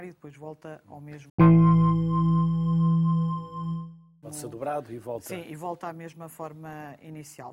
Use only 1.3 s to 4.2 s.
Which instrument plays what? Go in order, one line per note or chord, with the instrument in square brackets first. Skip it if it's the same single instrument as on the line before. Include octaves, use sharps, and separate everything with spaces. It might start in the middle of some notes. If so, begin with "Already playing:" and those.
[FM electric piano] A1 E3 C6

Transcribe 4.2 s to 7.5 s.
Pode ser dobrado e volta... Sim, e volta à mesma forma inicial.